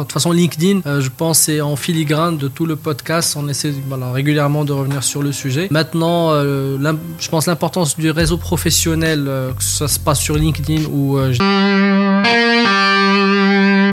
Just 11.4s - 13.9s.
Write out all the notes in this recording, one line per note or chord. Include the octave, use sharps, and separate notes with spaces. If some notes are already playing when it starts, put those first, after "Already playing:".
Already playing: G3
A#3
G3